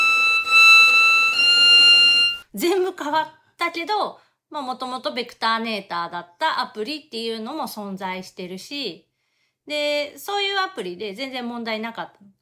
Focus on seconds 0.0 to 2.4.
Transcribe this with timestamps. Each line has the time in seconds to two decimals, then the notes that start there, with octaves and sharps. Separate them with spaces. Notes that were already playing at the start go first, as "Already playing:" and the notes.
Already playing: E6
0.47 E6
0.93 E6
1.38 F6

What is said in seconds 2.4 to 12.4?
全部変わったけど、まあもともとベクターネーターだったアプリっていうのも存在してるし、で、そういうアプリで全然問題なかった。